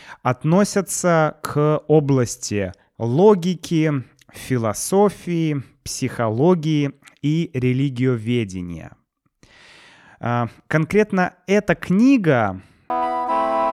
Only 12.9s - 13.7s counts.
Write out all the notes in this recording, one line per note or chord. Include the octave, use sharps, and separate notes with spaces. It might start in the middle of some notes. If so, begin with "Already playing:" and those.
Already playing: B3 E4
B5
A3 C4 E4 B5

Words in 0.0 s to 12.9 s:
относятся к области логики, философии, психологии и религиоведения. А, конкретно эта книга,